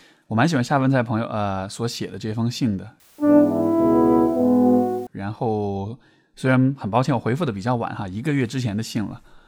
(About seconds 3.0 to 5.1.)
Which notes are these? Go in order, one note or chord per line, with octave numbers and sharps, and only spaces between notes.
G#2 E3 B3 D4
E4
C#2 B2 G#3 B3
G#2 G#3 B3
F#4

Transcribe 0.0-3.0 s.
我蛮喜欢夏文在朋友呃所写的这封信的。